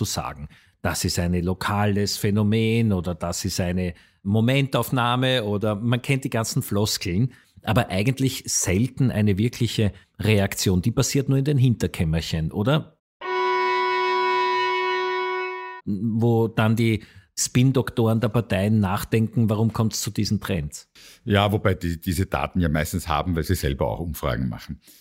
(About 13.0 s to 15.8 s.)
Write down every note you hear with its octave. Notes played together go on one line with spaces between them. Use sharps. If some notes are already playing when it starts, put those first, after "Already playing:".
F#4 B5